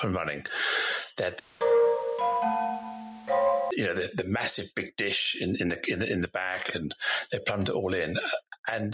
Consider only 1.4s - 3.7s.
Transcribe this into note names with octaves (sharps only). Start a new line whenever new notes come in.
A#4 C5 D5 A#5 D6
F5 B5
A3 F#5 A5
C5 C#5 F5 G5 B5 C6